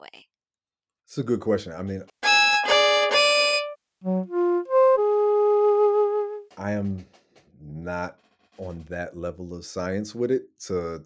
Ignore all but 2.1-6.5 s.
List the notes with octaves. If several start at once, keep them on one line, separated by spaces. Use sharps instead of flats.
G#5 E6
G#4 D5
D5 D#7
F#3
F4
C5
G#4